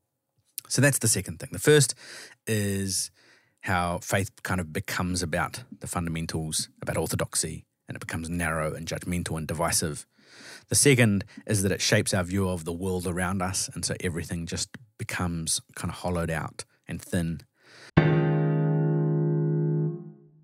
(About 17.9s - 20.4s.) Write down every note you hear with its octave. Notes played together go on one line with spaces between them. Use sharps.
D#3 F3 G#3 C#4 F4